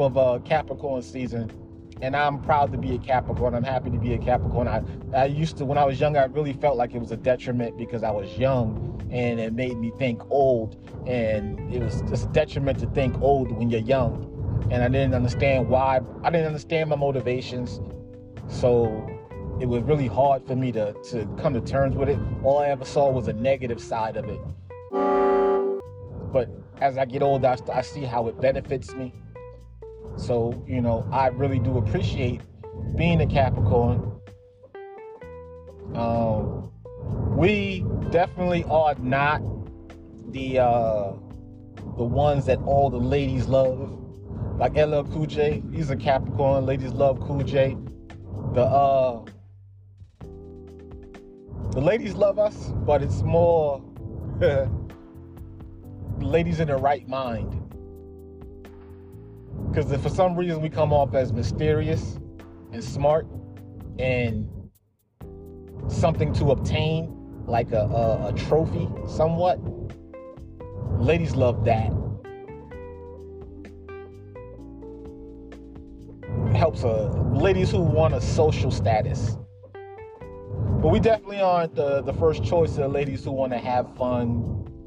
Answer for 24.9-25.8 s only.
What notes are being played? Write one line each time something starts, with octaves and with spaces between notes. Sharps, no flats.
G3 B3 C#4 G4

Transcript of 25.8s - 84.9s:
But as I get older, I, I see how it benefits me. So, you know, I really do appreciate being a Capricorn. Um, we definitely are not the uh, the ones that all the ladies love. Like LL Cool J, he's a Capricorn. Ladies love Cool J. The uh, the ladies love us, but it's more ladies in the right mind. Because if for some reason we come off as mysterious smart and something to obtain, like a, a, a trophy, somewhat, ladies love that. helps uh, ladies who want a social status but we definitely aren't the, the first choice of ladies who want to have fun.